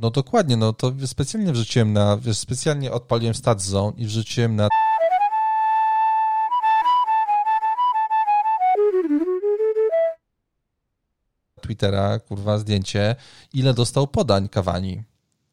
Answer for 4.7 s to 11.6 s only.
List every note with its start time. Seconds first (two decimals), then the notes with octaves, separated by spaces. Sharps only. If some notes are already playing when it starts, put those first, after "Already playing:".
Already playing: A5
4.99 E5
5.10 F#5
5.19 G#5
5.31 A5
6.50 B5
6.62 A5
6.84 B5
7.06 A5
7.27 G#5
7.45 A5
7.61 A5
7.77 B5
7.94 A5
8.10 A5
8.26 G#5
8.44 A5
8.60 F#5
8.77 G#4
8.92 F#4
9.03 E4
9.08 D4
9.20 E4
9.25 F#4
9.42 G#4
9.58 A4
9.75 A4
9.91 E5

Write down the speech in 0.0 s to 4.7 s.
No dokładnie, no to specjalnie wrzuciłem na, wiesz, specjalnie odpaliłem Stat Zone i wrzuciłem na